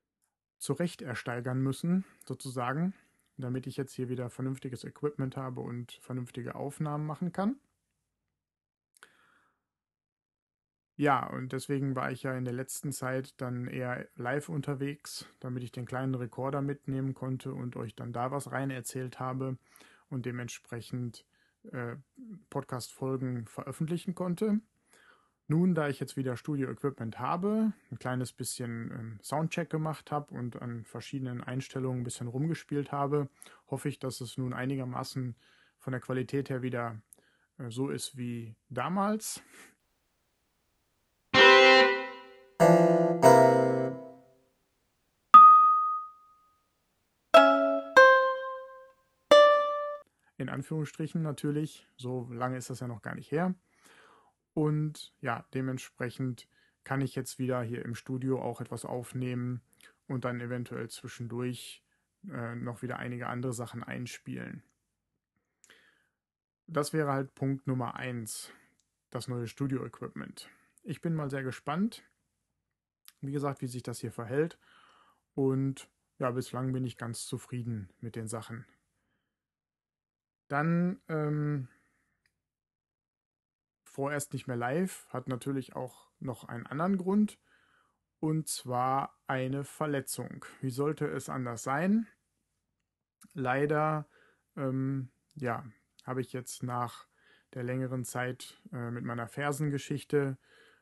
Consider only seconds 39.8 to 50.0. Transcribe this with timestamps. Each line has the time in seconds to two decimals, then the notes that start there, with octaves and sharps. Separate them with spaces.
41.35 C4 G4 B4
42.60 E3 F3 D4
43.23 C3 A#3 E4 A#4 B4
45.34 D#6
47.34 C#4 E5
47.97 C5
49.31 D5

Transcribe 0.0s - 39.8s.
zurecht ersteigern müssen, sozusagen damit ich jetzt hier wieder vernünftiges Equipment habe und vernünftige Aufnahmen machen kann. Ja, und deswegen war ich ja in der letzten Zeit dann eher live unterwegs, damit ich den kleinen Rekorder mitnehmen konnte und euch dann da was rein erzählt habe und dementsprechend äh, Podcast-Folgen veröffentlichen konnte. Nun, da ich jetzt wieder Studio-Equipment habe, ein kleines bisschen ähm, Soundcheck gemacht habe und an verschiedenen Einstellungen ein bisschen rumgespielt habe, hoffe ich, dass es nun einigermaßen von der Qualität her wieder äh, so ist wie damals.